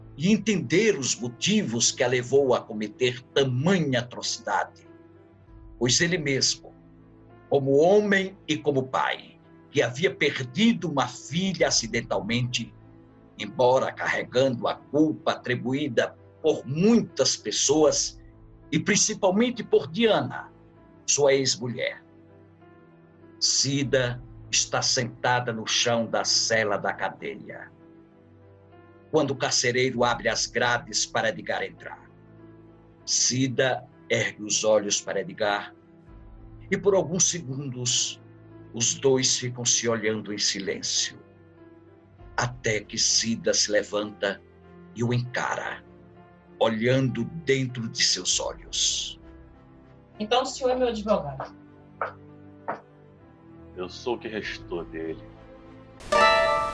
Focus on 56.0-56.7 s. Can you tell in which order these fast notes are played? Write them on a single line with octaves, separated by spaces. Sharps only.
D5 A#4 A5 E5